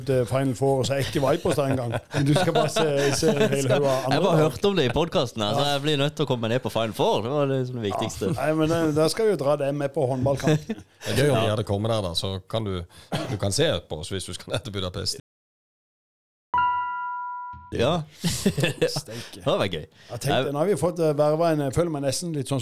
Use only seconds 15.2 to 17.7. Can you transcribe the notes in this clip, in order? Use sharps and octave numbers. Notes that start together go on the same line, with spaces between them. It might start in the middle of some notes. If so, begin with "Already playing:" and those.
B5 F6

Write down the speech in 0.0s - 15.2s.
ut til Final Four, og så er ikke Vipers der engang. Men du skal bare se, se hele hel andre. Jeg bare hørte om det i podkasten, så jeg blir nødt til å komme ned på Final Four. Det var det, det viktigste. Nei, men eh, Da skal vi jo dra det med på håndballkamp. Det er gøy om vi hadde kommet der, da, så kan du, du kan se på oss hvis du skal ned til Budapest.